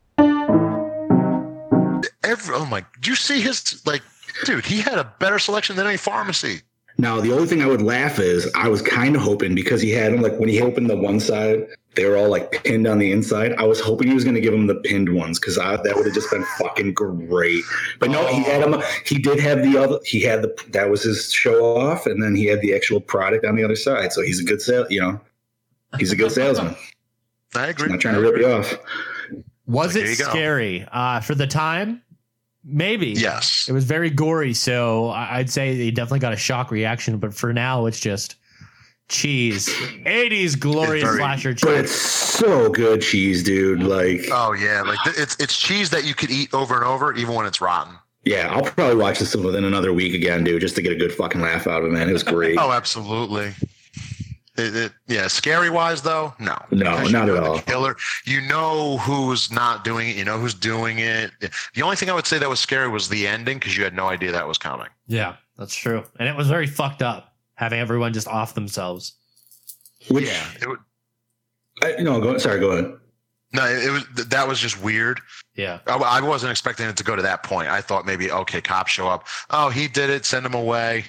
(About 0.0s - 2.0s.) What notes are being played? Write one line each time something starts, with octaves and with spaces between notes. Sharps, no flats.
D4
A2 E3 D#4
C3 D#3 F#3
C3 D#3 F#3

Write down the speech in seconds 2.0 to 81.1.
every. Oh my! Did you see his like? Dude, he had a better selection than any pharmacy. now the only thing I would laugh is I was kind of hoping because he had them like when he opened the one side, they were all like pinned on the inside. I was hoping he was gonna give him the pinned ones because that would have just been fucking great. But no, he had them. He did have the other. He had the that was his show off, and then he had the actual product on the other side. So he's a good sale. You know, he's a good salesman. I agree. Not trying to rip you off. Was There it scary? Uh, for the time, Maybe. Yes. It was very gory, so I- I'd say he definitely got a shock reaction. But for now, it's just cheese. 80s glorious very- slasher But cheese. it's so good cheese, dude. Like, Oh yeah, like th- it's it's cheese that you could eat over and over, even when it's rotten. yeah, I'll probably watch this within another week again, dude, just to get a good fucking laugh out of it, man. It was great. Oh, absolutely. It, it, yeah, scary wise though, no, No, Because not at all. Killer, you know who's not doing it. You know who's doing it. The only thing I would say that was scary was the ending because you had no idea that was coming. yeah, that's true. And it was very fucked up having everyone just off themselves. Which, Yeah, it, would- I, no, go, sorry, go ahead. no, it was that was just weird. Yeah. I, I wasn't expecting it to go to that point. I thought maybe okay, cops show up. Oh, he did it. Send him away.